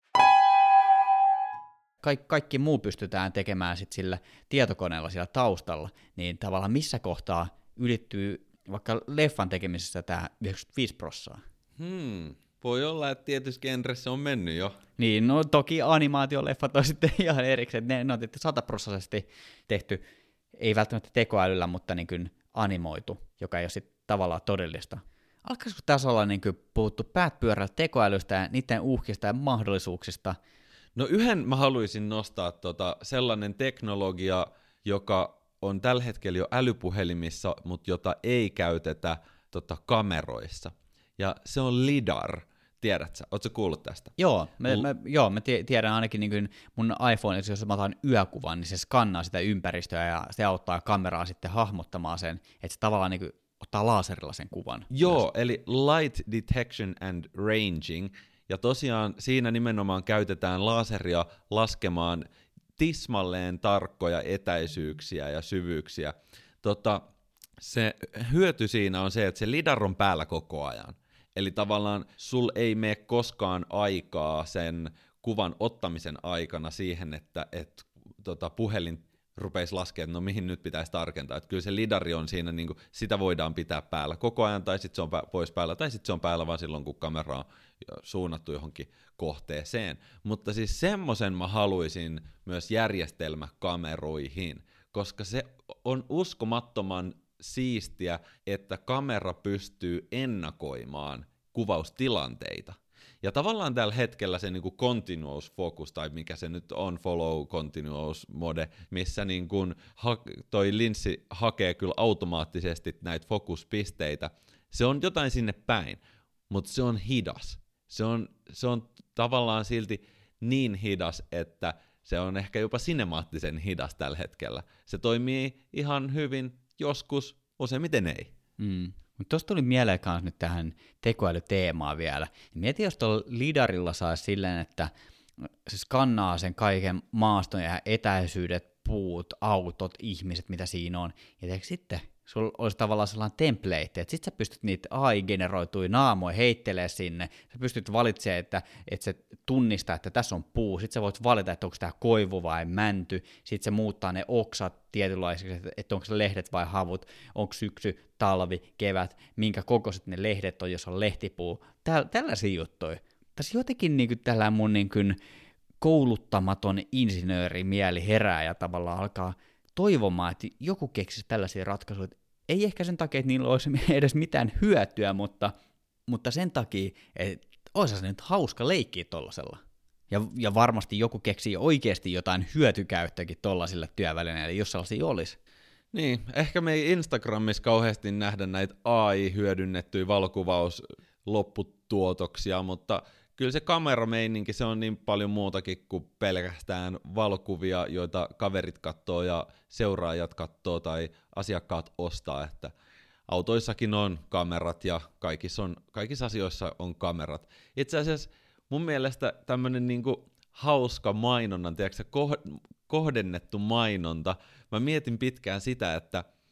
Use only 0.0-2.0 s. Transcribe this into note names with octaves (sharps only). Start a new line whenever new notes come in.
G5 G#5 B5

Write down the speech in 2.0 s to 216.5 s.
Kaik, kaikki muu pystytään tekemään sit sillä tietokoneella siellä taustalla, niin tavallaan missä kohtaa ylittyy vaikka leffan tekemisessä tämä 95 prossaa. Hmm. Voi olla, että tietysti genressä on mennyt jo. Niin, no toki animaatioleffat on sitten ihan erikseen, ne, ne on sataprosenttisesti tehty, ei välttämättä tekoälyllä, mutta niin kuin animoitu, joka ei ole sitten tavallaan todellista. Alkaisiko tässä olla niin puhuttu päät pyörällä tekoälystä ja niiden uhkista ja mahdollisuuksista? No yhden mä haluaisin nostaa tota, sellainen teknologia, joka on tällä hetkellä jo älypuhelimissa, mutta jota ei käytetä tota, kameroissa. Ja se on LIDAR. Tiedät sä? Ootko kuullut tästä? Joo, mä, mä, joo, mä tiedän ainakin niin kuin mun iPhone, jos mä otan yökuvan, niin se skannaa sitä ympäristöä ja se auttaa kameraa sitten hahmottamaan sen, että se tavallaan niin kuin ottaa laaserilla sen kuvan. Joo, myös. eli Light Detection and Ranging, ja tosiaan siinä nimenomaan käytetään laseria laskemaan tismalleen tarkkoja etäisyyksiä ja syvyyksiä. Tota, se hyöty siinä on se, että se lidar on päällä koko ajan. Eli tavallaan sul ei mene koskaan aikaa sen kuvan ottamisen aikana siihen, että et, tota, puhelin rupeisi laskemaan, että no mihin nyt pitäisi tarkentaa. Että kyllä se lidari on siinä, niin kuin, sitä voidaan pitää päällä koko ajan, tai sitten se on pois päällä, tai sitten se on päällä vain silloin, kun kamera on suunnattu johonkin kohteeseen. Mutta siis semmoisen mä haluaisin myös järjestelmäkameroihin, koska se on uskomattoman siistiä, että kamera pystyy ennakoimaan kuvaustilanteita. Ja tavallaan tällä hetkellä se niin kuin continuous focus, tai mikä se nyt on, follow continuous mode, missä niin kuin ha- toi linssi hakee kyllä automaattisesti näitä fokuspisteitä, se on jotain sinne päin, mutta se on hidas. Se on, se on tavallaan silti niin hidas, että se on ehkä jopa sinemaattisen hidas tällä hetkellä. Se toimii ihan hyvin joskus, useimmiten ei. Mm. Mutta tuosta tuli mieleen myös nyt tähän tekoälyteemaan vielä. Mieti, jos tuolla lidarilla saisi silleen, että se skannaa sen kaiken maaston ja etäisyydet, puut, autot, ihmiset, mitä siinä on. Ja sitten sulla olisi tavallaan sellainen template, että sit sä pystyt niitä AI-generoitui naamoja heittelee sinne, sä pystyt valitsemaan, että, että se tunnistaa, että tässä on puu, sit sä voit valita, että onko tämä koivu vai mänty, sit se muuttaa ne oksat tietynlaisiksi, että onko se lehdet vai havut, onko syksy, talvi, kevät, minkä kokoiset ne lehdet on, jos on lehtipuu, Täl, tällaisia juttuja. Tässä jotenkin niin kuin tällä mun niin kuin kouluttamaton insinöörimieli herää ja tavallaan alkaa toivomaan, että joku keksisi tällaisia ratkaisuja, ei ehkä sen takia, että niillä olisi edes mitään hyötyä, mutta, mutta sen takia, että olisi se nyt hauska leikkiä tollasella. Ja, ja varmasti joku keksii oikeasti jotain hyötykäyttöäkin tollasille työvälineille, jos sellaisia olisi. Niin, ehkä me ei Instagramissa kauheasti nähdä näitä AI-hyödynnettyjä valokuvauslopputuotoksia, mutta kyllä se kamerameininki, se on niin paljon muutakin kuin pelkästään valokuvia, joita kaverit katsoo ja seuraajat katsoo tai asiakkaat ostaa, että autoissakin on kamerat ja kaikissa, on, kaikissa asioissa on kamerat. Itse asiassa mun mielestä tämmöinen niinku hauska mainonnan, tiedätkö, kohdennettu mainonta, mä mietin pitkään sitä, että,